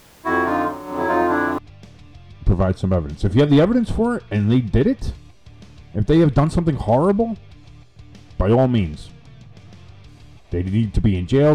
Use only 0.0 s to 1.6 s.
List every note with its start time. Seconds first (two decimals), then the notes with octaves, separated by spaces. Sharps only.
0.25 F2 E4 F#4
0.45 D3 D#4 F4
0.67 F#3
0.87 F2
0.98 E4
1.08 F2 D#4 F4
1.29 D3 D4 E4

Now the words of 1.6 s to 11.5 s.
provide some evidence. If you have the evidence for it and they did it, if they have done something horrible, by all means, they need to be in jail.